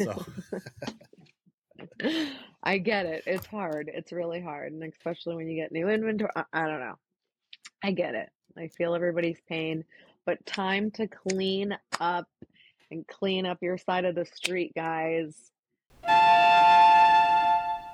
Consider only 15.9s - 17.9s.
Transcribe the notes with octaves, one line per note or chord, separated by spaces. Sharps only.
F5 A5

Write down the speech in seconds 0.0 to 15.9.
So I get it. It's hard. It's really hard, and especially when you get new inventory. I, I don't know. I get it. I feel everybody's pain, but time to clean up and clean up your side of the street, guys.